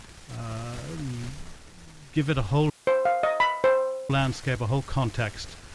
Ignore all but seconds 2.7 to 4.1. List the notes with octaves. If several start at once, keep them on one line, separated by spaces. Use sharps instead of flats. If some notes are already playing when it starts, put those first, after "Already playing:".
C5
F5
D#5
B5
C5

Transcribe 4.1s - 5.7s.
landscape, a whole context